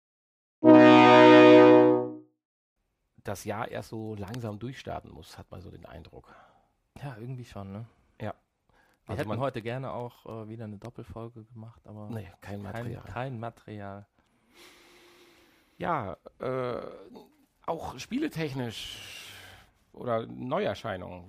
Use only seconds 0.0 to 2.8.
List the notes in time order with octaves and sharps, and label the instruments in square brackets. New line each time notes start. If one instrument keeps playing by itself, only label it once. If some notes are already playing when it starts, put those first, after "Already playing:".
[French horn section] B2 D#4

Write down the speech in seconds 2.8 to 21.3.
das Jahr erst so langsam durchstarten muss, hat man so den Eindruck. Ja, irgendwie schon, ne? Ja. Wir Also hätten man- heute gerne auch äh, wieder eine Doppelfolge gemacht, aber Nee, kein Material. Kein, kein Material. Ja, äh, auch spieletechnisch oder Neuerscheinungen.